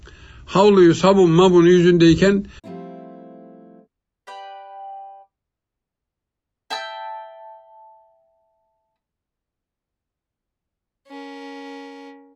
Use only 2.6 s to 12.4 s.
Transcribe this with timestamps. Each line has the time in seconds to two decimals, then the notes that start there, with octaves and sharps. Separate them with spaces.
2.64 F3 G3 A3 C4 E4
4.27 G4 B4 D5 G5
6.70 E5 G5 A5 E6
11.08 C#4 A#4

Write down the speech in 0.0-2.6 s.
Havluyu sabun mabun yüzündeyken